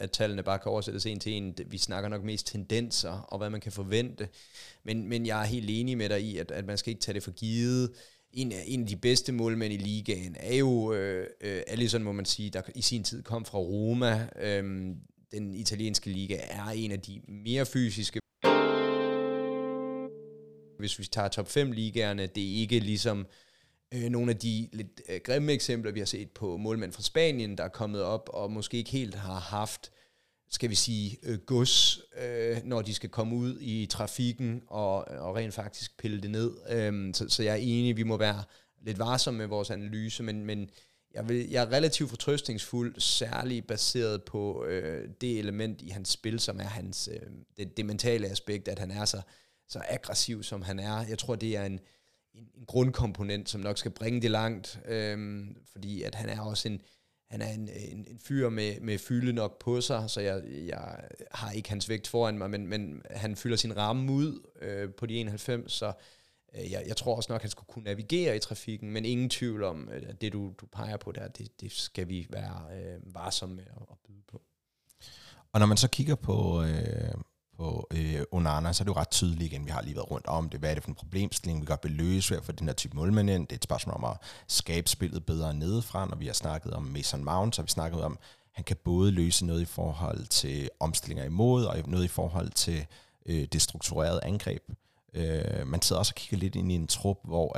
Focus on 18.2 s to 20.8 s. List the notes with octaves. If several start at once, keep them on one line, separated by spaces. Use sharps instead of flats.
D3 G#3 A3 C4 G4 A#4 C5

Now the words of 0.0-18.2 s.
at tallene bare kan oversættes en til en. Vi snakker nok mest tendenser, og hvad man kan forvente. Men, men jeg er helt enig med dig i, at, at man skal ikke tage det for givet. En af, en af de bedste målmænd i ligaen er jo øh, øh, Allison, må man sige, der i sin tid kom fra Roma. Øh, den italienske liga er en af de mere fysiske,